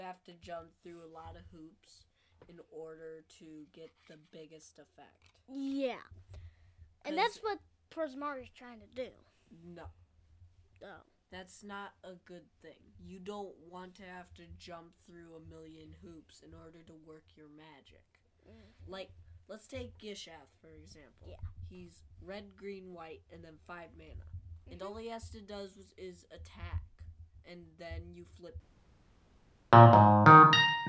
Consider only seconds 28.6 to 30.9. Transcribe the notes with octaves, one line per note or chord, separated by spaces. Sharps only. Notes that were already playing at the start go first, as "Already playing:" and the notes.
A#2
G#2
D#3
A#5